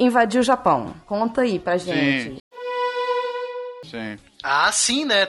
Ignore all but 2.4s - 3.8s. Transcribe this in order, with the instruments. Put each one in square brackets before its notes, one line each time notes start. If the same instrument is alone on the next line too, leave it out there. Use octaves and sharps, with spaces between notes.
[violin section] B4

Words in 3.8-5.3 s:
Sim, sim. Ah, sim, né?